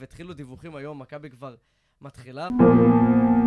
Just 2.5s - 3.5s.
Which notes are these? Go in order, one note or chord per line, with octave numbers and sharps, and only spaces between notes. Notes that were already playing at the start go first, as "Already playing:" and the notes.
Already playing: B3
A#2 F3 A#3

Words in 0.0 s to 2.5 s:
התחילו דיווחים היום, מכבי כבר מתחילה